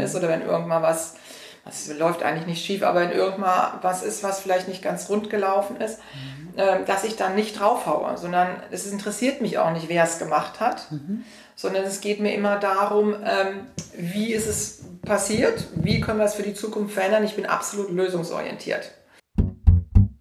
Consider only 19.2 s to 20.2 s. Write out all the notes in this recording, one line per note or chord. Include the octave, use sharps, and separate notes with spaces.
F#2
F2
G2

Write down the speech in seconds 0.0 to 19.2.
ist oder wenn irgendwann was, was läuft eigentlich nicht schief, aber wenn irgendwann was ist, was vielleicht nicht ganz rund gelaufen ist, mhm. äh, dass ich dann nicht draufhaue, sondern es interessiert mich auch nicht, wer es gemacht hat, mhm. sondern es geht mir immer darum, ähm, wie ist es passiert, wie können wir es für die Zukunft verändern. Ich bin absolut lösungsorientiert.